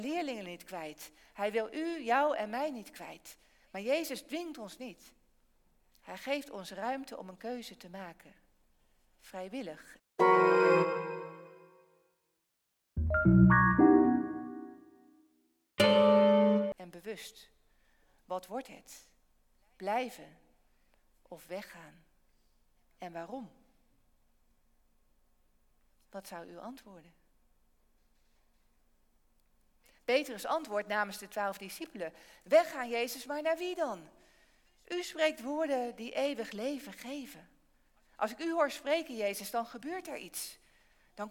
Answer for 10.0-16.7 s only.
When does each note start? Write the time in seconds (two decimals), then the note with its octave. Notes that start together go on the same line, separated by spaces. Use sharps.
10.19 E3 F#3 A#4 C5 B5 C#6 D#7
12.97 G1 D#2
13.10 D#5 F6
13.25 C2 B2 F#3 E4
13.50 A#5 C#6 D6 F#6 G#6 A#6
13.78 B3 C#4 D#4 E4 G4 F#5
15.80 G#3 A4 D5